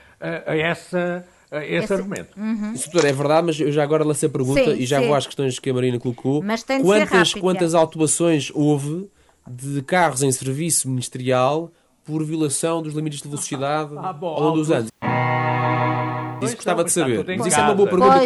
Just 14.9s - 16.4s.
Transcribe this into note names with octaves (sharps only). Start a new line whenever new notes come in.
B2 D#3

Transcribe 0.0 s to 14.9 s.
a, essa esse, esse, argumento. Uhum. Isso é verdade, mas eu já agora lancei a pergunta sim, e já sim. vou às questões que a Marina colocou. Mas tem de quantas, ser rápido, quantas autuações houve de carros em serviço ministerial por violação dos limites de velocidade ah, bom, ao longo dos anos?